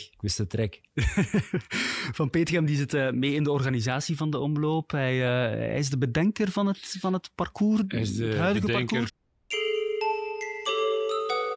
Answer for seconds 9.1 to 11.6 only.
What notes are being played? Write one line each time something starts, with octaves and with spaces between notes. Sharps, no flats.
G#4 A4 C7 D7 F7
A5
B6 C7
G4 A4 C#5 D6 F#7
D#6 E6
B4 F#5 D#6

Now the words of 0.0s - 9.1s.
Ik wist de trek. Van Petergem die zit eh, mee in de organisatie van de omloop. Hij, eh, hij is de bedenker van het, van het parcours, Hij is het de huidige bedenker parcours.